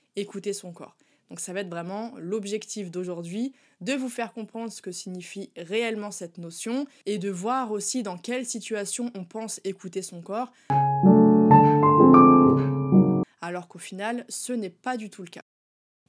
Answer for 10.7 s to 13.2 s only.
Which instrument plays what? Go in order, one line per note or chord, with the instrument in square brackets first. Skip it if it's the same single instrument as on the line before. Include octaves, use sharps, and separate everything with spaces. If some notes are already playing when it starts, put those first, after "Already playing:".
Already playing: [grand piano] C#3 G#5
F#3 A3 D4
D3 A5
C6
F3 G#3 C4
D6
C#3
F#3 A#3 D#4